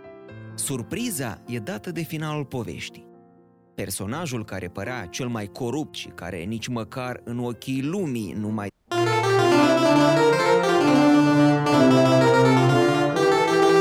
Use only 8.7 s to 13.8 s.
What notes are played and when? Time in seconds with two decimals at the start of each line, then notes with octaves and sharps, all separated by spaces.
8.91 A#2 F4
9.06 A4
9.23 G4
9.39 C3 F4
9.52 D4
9.63 E4
9.76 E4
9.85 D3 D4
9.96 D4
10.01 E4
10.17 A#4
10.33 F3 C5
10.40 A4
10.45 A#4
10.63 G4
10.69 F4
10.81 D3 D4
10.88 C4
10.95 D4
11.27 D3
11.66 D4
11.74 C3 E4
11.91 E4
12.05 E4
12.21 C3 A#4
12.33 A#4
12.45 A4
12.57 F4
12.69 D3 F4
13.16 E3 G4
13.31 A4
13.47 G4
13.63 G4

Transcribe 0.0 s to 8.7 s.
Surpriza e dată de finalul poveștii. Personajul care părea cel mai corupt și care nici măcar în ochii lumii nu mai